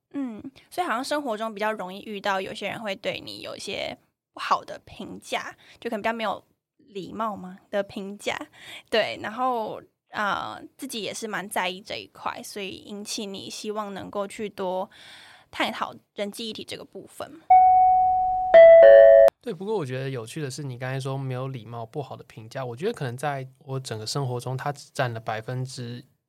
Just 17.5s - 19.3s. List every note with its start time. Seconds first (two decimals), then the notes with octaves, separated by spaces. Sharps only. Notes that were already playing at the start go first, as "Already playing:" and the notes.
Already playing: F#5
18.54 E5
18.83 C#5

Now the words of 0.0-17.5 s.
嗯，所以好像生活中比较容易遇到有些人会对你有一些不好的评价，就可能比较没有礼貌嘛的评价，对，然后啊、呃自己也是蛮在意这一块，所以引起你希望能够去多探讨人际议题这个部分。